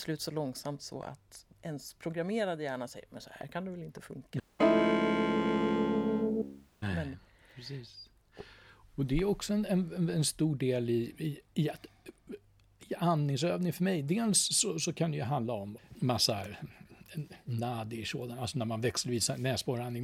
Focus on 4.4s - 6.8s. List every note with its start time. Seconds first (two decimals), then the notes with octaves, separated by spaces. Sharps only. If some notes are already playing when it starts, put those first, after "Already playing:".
4.60 C#2 F3 A3 D#4 E4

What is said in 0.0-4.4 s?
slut så långsamt så att ens programmerade hjärna säger men så här kan det väl inte funka.